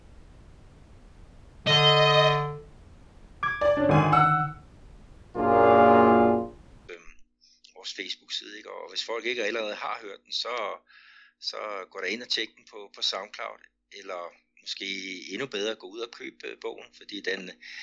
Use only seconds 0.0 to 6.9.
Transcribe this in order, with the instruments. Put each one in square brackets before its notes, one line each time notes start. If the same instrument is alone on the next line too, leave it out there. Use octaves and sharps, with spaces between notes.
[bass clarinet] D3 [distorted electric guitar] D#5
[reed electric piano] D6 G#6
[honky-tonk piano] D5
C#4 D4
[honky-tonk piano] G#1 G#5 [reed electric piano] D3 D#3
[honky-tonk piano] F#5 E6
[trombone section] F#2 A#2 A#3 D4 F4 G#4